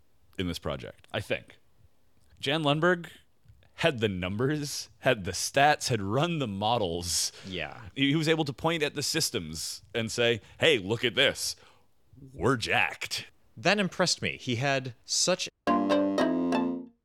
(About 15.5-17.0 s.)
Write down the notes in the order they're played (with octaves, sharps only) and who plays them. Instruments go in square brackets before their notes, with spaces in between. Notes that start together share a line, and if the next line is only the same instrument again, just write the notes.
[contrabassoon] G2 [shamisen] A#3 C#4 F4
[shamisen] D3 D4 C5
[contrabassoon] F2 [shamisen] D#4 E4 D#5
[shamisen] A#3 A5